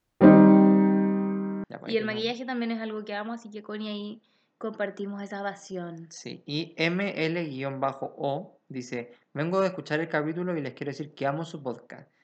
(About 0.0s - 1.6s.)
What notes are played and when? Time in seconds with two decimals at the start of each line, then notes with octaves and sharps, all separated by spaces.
0.21 D#3 G3 C4 D#4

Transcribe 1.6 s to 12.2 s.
Ya, pues, Y el tenemos. maquillaje también es algo que amo, así que Connie ahí compartimos esa pasión. Sí, y ML-O dice, vengo de escuchar el capítulo y les quiero decir que amo su podcast.